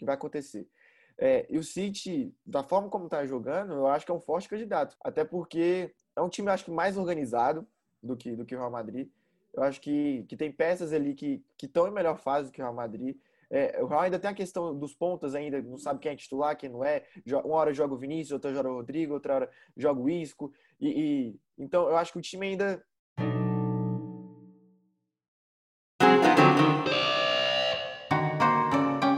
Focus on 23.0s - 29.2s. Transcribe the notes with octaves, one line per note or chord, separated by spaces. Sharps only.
B2 F#3 A3 D4 D#4
F#3 G#3 C4 G#4
F3 B3 D#4 F4
D3 F3 F#3 C4
D3 D#3
C5 D5
D3 D#3 F#4
A#3 F#4 C5
C#3 A4 D5
C#4 G4 G5